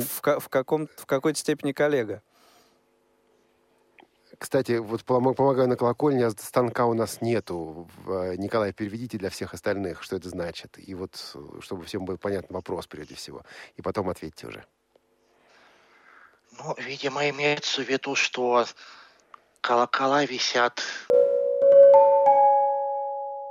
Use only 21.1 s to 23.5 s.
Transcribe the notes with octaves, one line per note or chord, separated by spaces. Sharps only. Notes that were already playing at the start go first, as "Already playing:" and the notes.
Already playing: B4 C#5
C#5
C#5
C#5
A5
G#5